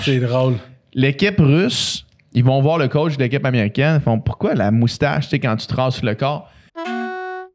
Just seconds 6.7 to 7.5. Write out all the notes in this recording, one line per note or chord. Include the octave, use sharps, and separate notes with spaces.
E4
A#3 F#4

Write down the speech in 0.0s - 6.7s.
C'est drôle. L'équipe russe, ils vont voir le coach de l'équipe américaine. Ils font Pourquoi la moustache, tu sais, quand tu te rases sur le corps?